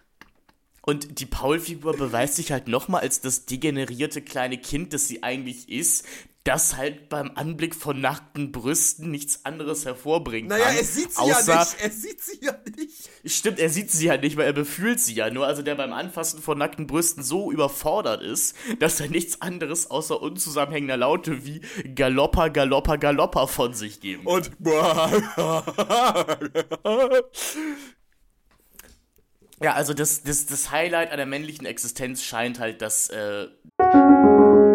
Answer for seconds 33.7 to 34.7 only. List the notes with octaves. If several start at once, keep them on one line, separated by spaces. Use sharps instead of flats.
F#4
C#4
C#4
G#3
G#3
G#3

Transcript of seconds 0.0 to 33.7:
Und die Paul-Figur beweist sich halt nochmal als das degenerierte kleine Kind, das sie eigentlich ist, das halt beim Anblick von nackten Brüsten nichts anderes hervorbringen Naja, kann. er sieht sie außer, ja nicht. Er sieht sie ja nicht. Stimmt, er sieht sie ja nicht, weil er befühlt sie ja nur. Also der beim Anfassen von nackten Brüsten so überfordert ist, dass er nichts anderes außer unzusammenhängender Laute wie Galoppa, Galoppa, Galoppa von sich geben. Und. Ja, also das, das, das Highlight einer männlichen Existenz scheint halt das äh,